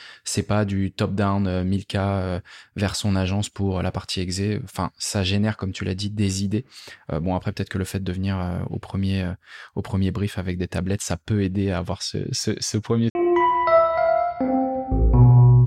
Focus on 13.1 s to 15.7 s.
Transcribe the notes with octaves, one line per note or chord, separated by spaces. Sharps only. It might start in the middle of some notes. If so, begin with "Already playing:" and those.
F4
B5
E5
F5
C4
A1
B2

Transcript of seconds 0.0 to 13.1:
C'est pas du top-down euh, Milka euh, vers son agence pour la partie exé. Enfin, ça génère, comme tu l'as dit, des idées. Euh, bon, après, peut-être que le fait de venir au premier au premier brief avec des tablettes, ça peut aider à avoir ce, ce, ce premier